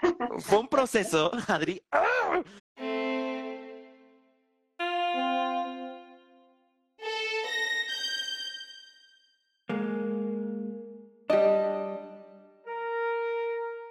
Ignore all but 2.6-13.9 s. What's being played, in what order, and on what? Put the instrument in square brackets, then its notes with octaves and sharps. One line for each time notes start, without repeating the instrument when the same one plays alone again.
[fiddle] A3 C4
[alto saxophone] F4
[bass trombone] C4
[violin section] A4
A#6
G6
[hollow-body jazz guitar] G#3 A#3
[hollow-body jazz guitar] G3 D4 [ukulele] G4 D#5
[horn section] A#4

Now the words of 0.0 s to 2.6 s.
Fue un proceso, Adri. ¡ah!